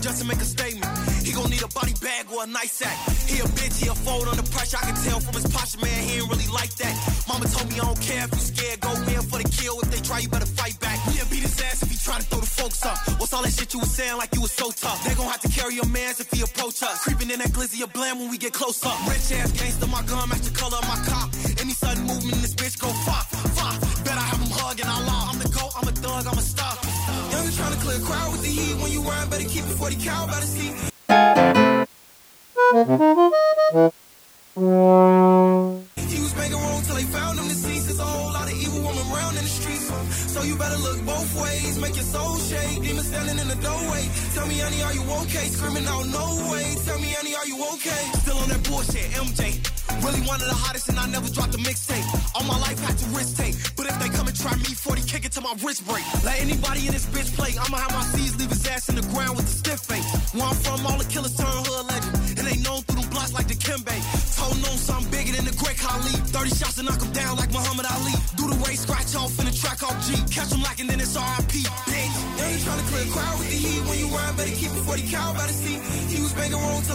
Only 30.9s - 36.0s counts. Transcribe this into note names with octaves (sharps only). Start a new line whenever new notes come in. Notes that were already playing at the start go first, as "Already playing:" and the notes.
G#3 F4 A4 F#5 G#5
F2 D3 F3 B3 D4
C3 A3 B4
B4
A#3
C3
D#4
F4
D#5
D#5
E3
F#3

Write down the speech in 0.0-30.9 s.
just to make a statement. He gon' need a body bag or a nice sack. He a bitch, he a fold under pressure. I can tell from his posture, man, he ain't really like that. Mama told me I don't care if you scared. Go in for the kill. If they try, you better fight back. We'll beat his ass if he try to throw the folks up. What's all that shit you was saying like you was so tough? They gon' have to carry your mans if he approach us. Creeping in that glizzy of blam when we get close up. Rich ass gangster, my gun match the color of my cop. Any sudden movement this bitch go fop, fop. Bet I have him hugging I law. I'm the goat, I'm a thug, I'm a star. Youngin' trying to clear crowd with the heat. When you rhyme, better keep it 40 cow by the seat.